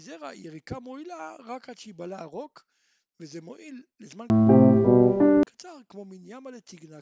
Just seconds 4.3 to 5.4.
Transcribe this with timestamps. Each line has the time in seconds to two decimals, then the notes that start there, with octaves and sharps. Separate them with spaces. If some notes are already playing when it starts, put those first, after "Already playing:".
Already playing: A2
4.49 C3 G4
4.84 B2 G3
5.20 D4